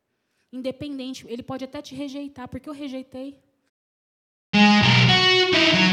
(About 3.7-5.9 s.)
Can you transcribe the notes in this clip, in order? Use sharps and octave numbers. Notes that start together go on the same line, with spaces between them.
G#3
B1 A#4
F#4
D#4 E4
F#3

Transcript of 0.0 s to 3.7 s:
Independente, ele pode até te rejeitar, porque eu rejeitei.